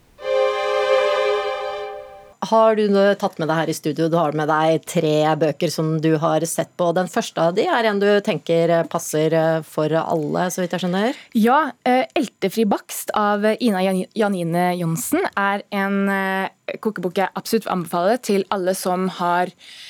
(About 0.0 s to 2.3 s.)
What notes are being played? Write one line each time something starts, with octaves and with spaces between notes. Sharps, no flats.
G#4 C5 D5 G5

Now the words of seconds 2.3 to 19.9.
har du tatt med deg her i studio, du har med deg tre bøker som du har sett på. Den første av de er en du tenker passer for alle, så vidt jeg skjønner? Ja. Eh, 'Eltefri bakst' av Ina Janine Johnsen er en eh, kokebok jeg absolutt anbefaler til alle som har